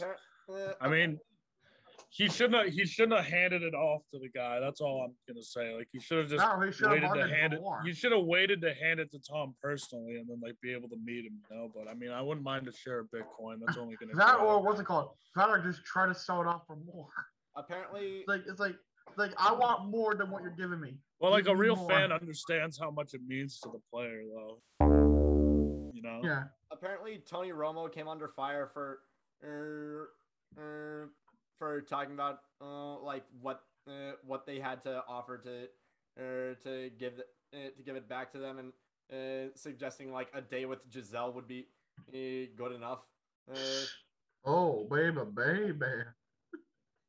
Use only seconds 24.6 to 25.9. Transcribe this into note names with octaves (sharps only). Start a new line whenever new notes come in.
D2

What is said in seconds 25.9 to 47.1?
You know. Yeah. apparently Tony Romo came under fire for uh, uh, for talking about uh, like what uh, what they had to offer to uh, to give the, uh, to give it back to them and uh, suggesting like a day with Gisele would be uh, good enough. Uh, Oh baby, baby.